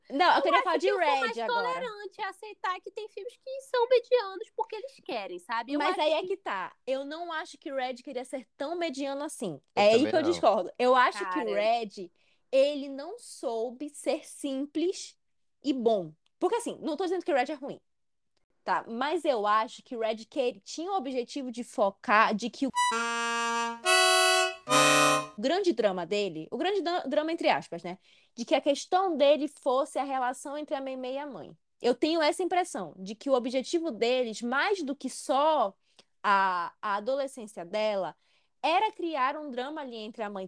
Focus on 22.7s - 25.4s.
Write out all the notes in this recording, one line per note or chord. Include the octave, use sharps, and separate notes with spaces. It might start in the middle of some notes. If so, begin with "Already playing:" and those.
B5
A#3
F#4 E5
D3 C4 D#5